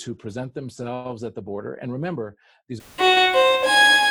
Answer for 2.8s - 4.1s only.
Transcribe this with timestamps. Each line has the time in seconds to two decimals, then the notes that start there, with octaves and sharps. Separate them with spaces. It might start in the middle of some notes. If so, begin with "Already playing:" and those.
2.98 F#4
3.34 C5
3.65 G#5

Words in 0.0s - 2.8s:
who present themselves at the border, and remember, these